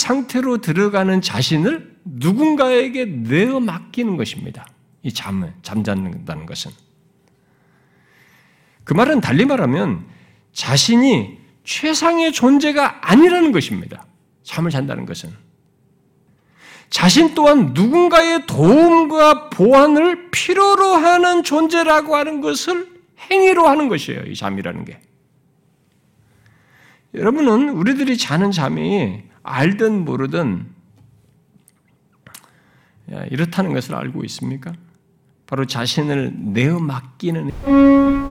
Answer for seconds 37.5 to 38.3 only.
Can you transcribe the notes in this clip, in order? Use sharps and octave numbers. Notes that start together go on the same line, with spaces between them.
C#4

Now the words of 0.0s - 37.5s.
상태로 들어가는 자신을 누군가에게 내어 맡기는 것입니다. 이 잠을, 잠자는다는 것은. 그 말은 달리 말하면 자신이 최상의 존재가 아니라는 것입니다. 잠을 잔다는 것은. 자신 또한 누군가의 도움과 보완을 필요로 하는 존재라고 하는 것을 행위로 하는 것이에요. 이 잠이라는 게. 여러분은 우리들이 자는 잠이 알든 모르든 이렇다는 것을 알고 있습니까? 바로 자신을 내어 맡기는